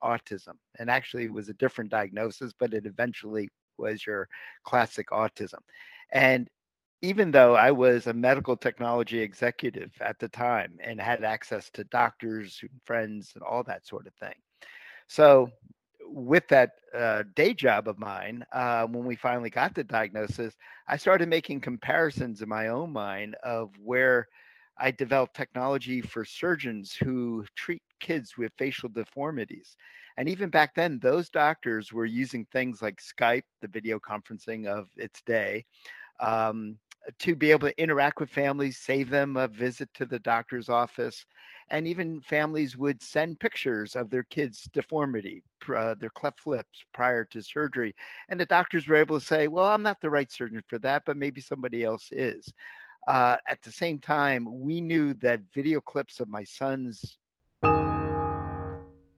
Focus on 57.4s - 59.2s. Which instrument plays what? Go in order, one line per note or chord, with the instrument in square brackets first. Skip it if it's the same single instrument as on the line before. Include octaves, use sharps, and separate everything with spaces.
[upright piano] F#1 D#2 G#5 D#6 E7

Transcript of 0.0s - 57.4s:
autism. And actually, it was a different diagnosis, but it eventually was your classic autism. And even though I was a medical technology executive at the time and had access to doctors and friends and all that sort of thing. So, with that uh, day job of mine, uh, when we finally got the diagnosis, I started making comparisons in my own mind of where I developed technology for surgeons who treat kids with facial deformities. And even back then, those doctors were using things like Skype, the video conferencing of its day, um, to be able to interact with families, save them a visit to the doctor's office, and even families would send pictures of their kids' deformity, uh, their cleft lips prior to surgery, and the doctors were able to say, "Well, I'm not the right surgeon for that, but maybe somebody else is." Uh, at the same time, we knew that video clips of my son's